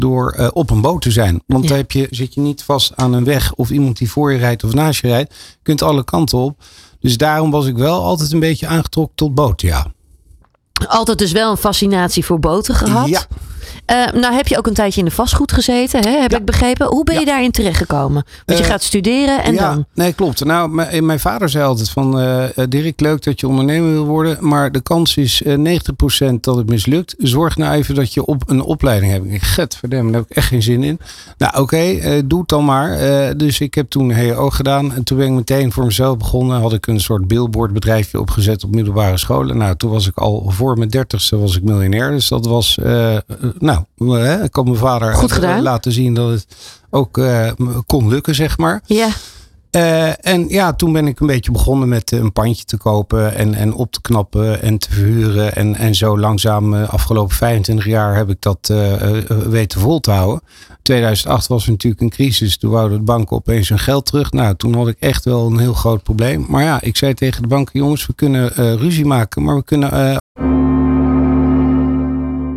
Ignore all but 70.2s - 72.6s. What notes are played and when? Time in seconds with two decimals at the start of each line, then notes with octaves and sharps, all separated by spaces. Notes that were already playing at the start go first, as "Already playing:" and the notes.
70.38 D2 C4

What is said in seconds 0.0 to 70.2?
door op een boot te zijn. Want ja. dan heb je, zit je niet vast aan een weg of iemand die voor je rijdt of naast je rijdt. Je kunt alle kanten op. Dus daarom was ik wel altijd een beetje aangetrokken tot boten, ja. Altijd dus wel een fascinatie voor boten gehad. Ja. Uh, nou heb je ook een tijdje in de vastgoed gezeten, hè? heb ja. ik begrepen. Hoe ben je ja. daarin terechtgekomen? Want je uh, gaat studeren en ja, dan? Nee, klopt. Nou, mijn, mijn vader zei altijd van... Uh, Dirk, leuk dat je ondernemer wil worden... maar de kans is 90% dat het mislukt. Zorg nou even dat je op een opleiding hebt. Ik get verdammen, daar heb ik echt geen zin in. Nou, oké, okay, doe het dan maar. dus ik heb toen HO gedaan. En toen ben ik meteen voor mezelf begonnen. Had ik een soort billboardbedrijfje opgezet op middelbare scholen. Nou, toen was ik al voor mijn dertigste was ik miljonair. Dus dat was... nou, hè, ik kon mijn vader Goed gedaan. laten zien dat het ook uh, kon lukken, zeg maar. Ja. Uh, en ja, toen ben ik een beetje begonnen met een pandje te kopen en, en op te knappen en te verhuren. En, en zo langzaam, uh, afgelopen 25 jaar, heb ik dat weten vol te houden. 2008 was natuurlijk een crisis. Toen wouden de banken opeens hun geld terug. Nou, toen had ik echt wel een heel groot probleem. Maar ja, ik zei tegen de banken, jongens, we kunnen ruzie maken, maar we kunnen